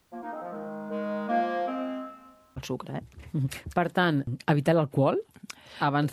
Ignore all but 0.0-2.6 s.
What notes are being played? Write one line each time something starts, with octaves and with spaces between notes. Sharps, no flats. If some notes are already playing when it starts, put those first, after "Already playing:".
F3 A#3
A#3 D#4
G#3 C4
F3
D#3 G#3
D#3 G#3
F3 A#3
G#3 C4